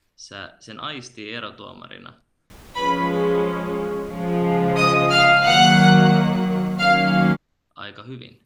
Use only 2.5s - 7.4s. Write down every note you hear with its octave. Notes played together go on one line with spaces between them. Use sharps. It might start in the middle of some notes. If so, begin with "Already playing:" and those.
F3 G#3 C#4 B4 B5
C#3 F3 G#3
D#5 D#6
F5 F6
D#3 F#3 A#3 F#5 F#6
D#3 F#3 A#3 C#4 F5 F6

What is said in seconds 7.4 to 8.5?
aika hyvin.